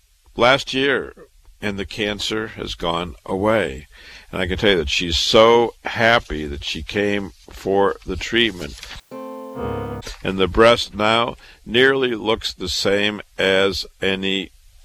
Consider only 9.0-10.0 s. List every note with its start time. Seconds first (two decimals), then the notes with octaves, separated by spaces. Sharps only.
9.11 A3 C4
9.55 C#2 G#2 A#3 B3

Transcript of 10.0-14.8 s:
And the breast now nearly looks the same as any